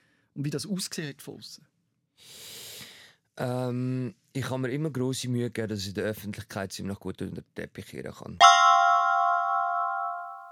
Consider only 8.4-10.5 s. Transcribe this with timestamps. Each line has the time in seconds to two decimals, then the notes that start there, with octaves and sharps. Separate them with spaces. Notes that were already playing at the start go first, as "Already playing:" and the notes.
8.41 F5 G5 C6 C#6 E6 F6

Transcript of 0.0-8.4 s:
und wie das ausgesehen hat von außen? Ähm, ich habe mir immer grosse Mühe gegeben, dass ich in der Öffentlichkeit ziemlich gut unter den Teppich kehren kann.